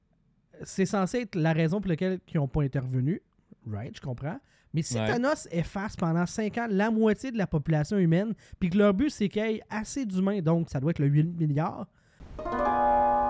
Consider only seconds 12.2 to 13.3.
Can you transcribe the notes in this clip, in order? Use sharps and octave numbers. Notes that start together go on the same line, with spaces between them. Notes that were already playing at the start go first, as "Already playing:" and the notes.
D#5
F4
B3
D5
G#4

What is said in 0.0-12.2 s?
c'est censé être la raison pour laquelle ils n'ont pas intervenu. Right, je comprends. Mais si Thanos efface pendant 5 ans la moitié de la population humaine, puis que leur but, c'est qu'il y ait assez d'humains, donc ça doit être le 8 milliards,